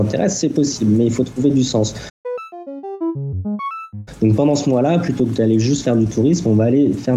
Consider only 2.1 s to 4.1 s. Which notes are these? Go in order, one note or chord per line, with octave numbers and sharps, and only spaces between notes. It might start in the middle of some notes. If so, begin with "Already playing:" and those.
B4
E6
F4
C#4
G4
E4
C#3
F#2
G#3
C#6
E6
G#2